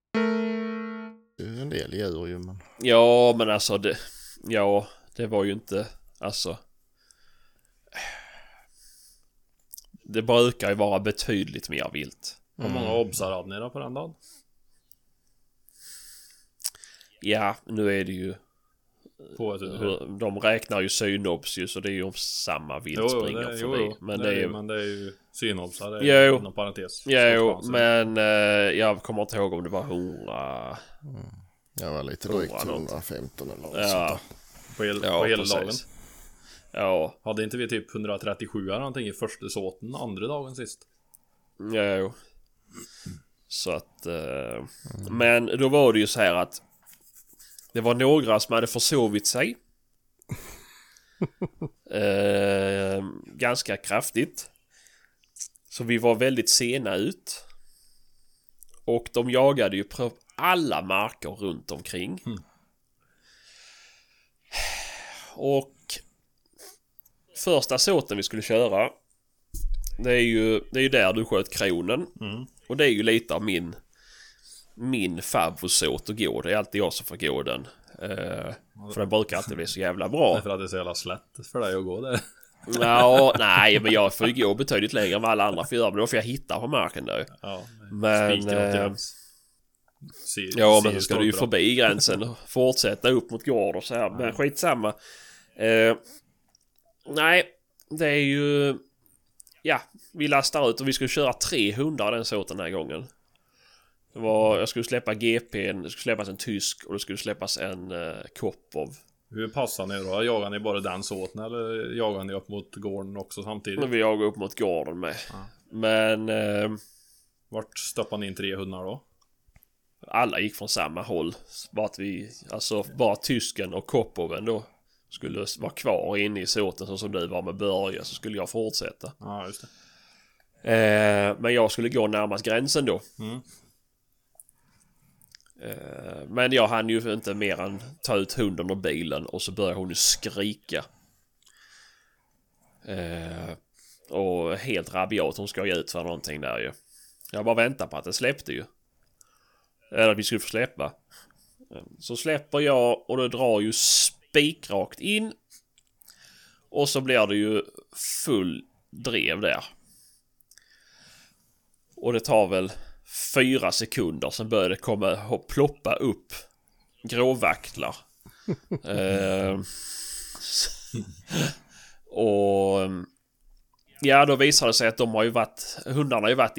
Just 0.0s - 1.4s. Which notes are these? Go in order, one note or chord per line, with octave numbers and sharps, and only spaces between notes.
A3 A#4